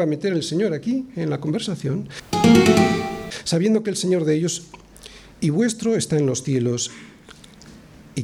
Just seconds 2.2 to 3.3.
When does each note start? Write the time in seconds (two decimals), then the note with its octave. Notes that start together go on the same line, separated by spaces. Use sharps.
2.33 G#4
2.44 A#3
2.55 F#4
2.66 A3
2.77 G4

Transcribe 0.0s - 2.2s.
a meter el Señor aquí en la conversación,